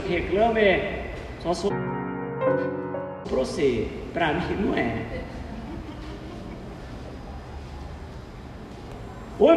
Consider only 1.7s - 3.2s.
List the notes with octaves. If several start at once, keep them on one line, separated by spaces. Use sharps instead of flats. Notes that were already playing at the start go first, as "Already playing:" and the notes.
Already playing: C#2 B2 F#3 A#4
C5
F#2 D3 F#3 B4
C#5